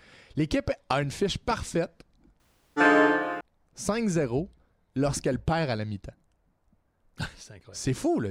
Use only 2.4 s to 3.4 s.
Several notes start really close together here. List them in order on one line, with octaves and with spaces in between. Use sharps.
D3 F3 D#4 G#3